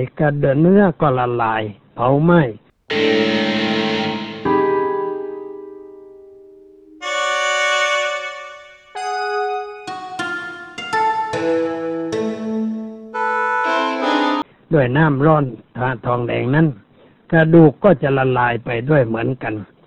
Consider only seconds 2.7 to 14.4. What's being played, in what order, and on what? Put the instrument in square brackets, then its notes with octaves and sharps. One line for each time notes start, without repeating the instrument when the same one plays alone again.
[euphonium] A2 [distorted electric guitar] D#3 C4 [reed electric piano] G#3 D4 A4
[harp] D#4 G4 G#4 B5
[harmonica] F#4 C#5 D5
[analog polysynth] G#4 F#5 D#6
[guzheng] F#4
F4
F5
A4
[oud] E3
A3
[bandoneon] A4 B4
[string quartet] C4 E4
[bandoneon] C4 G#4 B4 [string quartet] D4 D#4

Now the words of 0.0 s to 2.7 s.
กระเดือเนื้อก็ละลายเผาไหม้